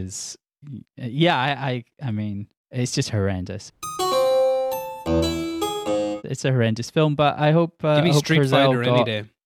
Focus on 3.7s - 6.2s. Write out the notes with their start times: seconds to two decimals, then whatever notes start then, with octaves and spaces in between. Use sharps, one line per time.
3.83 D#6
3.99 F#4
4.12 C4
4.72 A5
5.06 E2
5.22 E4
5.62 G#4
5.86 G#2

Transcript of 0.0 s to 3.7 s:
Is, yeah, I, I, I mean, it's just horrendous.